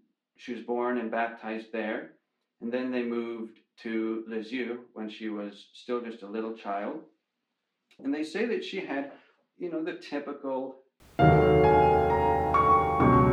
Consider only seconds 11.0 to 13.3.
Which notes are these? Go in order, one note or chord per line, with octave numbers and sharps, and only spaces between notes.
F1 D#2 D#3 F#3 F5
G#5
A#5
C#6
C#2 B2 F#3 C#6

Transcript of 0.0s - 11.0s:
she was born and baptized there. And then they moved to Lisieux when she was still just a little child. And they say that she had, you know, the typical